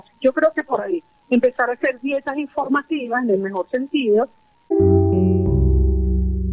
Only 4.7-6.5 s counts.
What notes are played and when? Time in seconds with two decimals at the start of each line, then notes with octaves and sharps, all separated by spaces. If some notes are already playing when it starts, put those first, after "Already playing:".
Already playing: E4 G4
4.80 F#2
5.13 F#3
5.46 C2